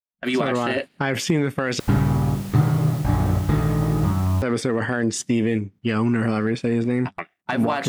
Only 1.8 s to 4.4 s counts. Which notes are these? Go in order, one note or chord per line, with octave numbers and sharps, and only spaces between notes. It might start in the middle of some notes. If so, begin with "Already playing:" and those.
A#1 G2 C#3 G3
G2 B2 D3 D#3
A#1 F#2 D3
A#1 G#2 D3 D#3
F#2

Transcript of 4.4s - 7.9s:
episode with her and Steven Yeun, or however you say his name. I've watched